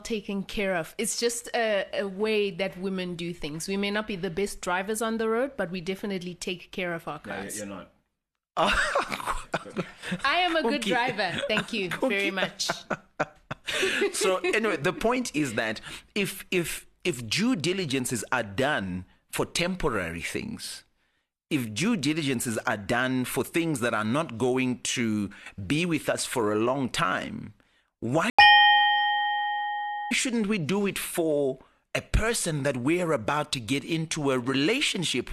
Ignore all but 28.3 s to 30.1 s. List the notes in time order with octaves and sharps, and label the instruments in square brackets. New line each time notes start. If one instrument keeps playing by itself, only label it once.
[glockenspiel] G#5 A#6 F#7 G7